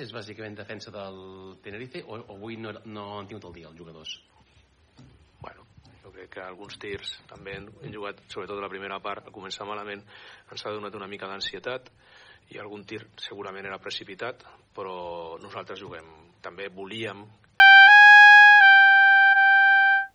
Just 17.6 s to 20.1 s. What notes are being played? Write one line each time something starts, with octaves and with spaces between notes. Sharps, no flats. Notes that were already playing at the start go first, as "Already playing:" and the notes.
Already playing: G5
G#5
G5
G5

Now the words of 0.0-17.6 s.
és bàsicament defensa del Tenerife o, o avui no, no han tingut el dia els jugadors? Bueno, jo crec que alguns tirs també hem jugat, sobretot la primera part, a començar malament, ens ha donat una mica d'ansietat, i algun tir segurament era precipitat però nosaltres juguem també volíem